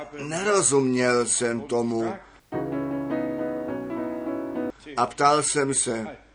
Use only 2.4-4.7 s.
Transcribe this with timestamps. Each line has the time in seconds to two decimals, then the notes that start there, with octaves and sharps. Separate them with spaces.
2.52 C#2 C#3 E3 D#4 F#4
2.72 C#4 E4
2.91 C#4
3.10 B3 D#4
3.39 B3 D#4
3.68 B1 B2 C#4
3.90 E4
3.96 B3 D#4
4.26 C#4 E4
4.55 B3 D#4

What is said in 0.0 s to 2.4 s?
nerozuměl jsem tomu